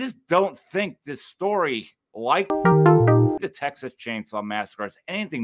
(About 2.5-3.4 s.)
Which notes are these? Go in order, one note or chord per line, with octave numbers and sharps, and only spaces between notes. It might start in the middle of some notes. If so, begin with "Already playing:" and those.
Already playing: D#4 G4
F3 G4 A#4
D#3
F4 A4
A#2
D#4 G4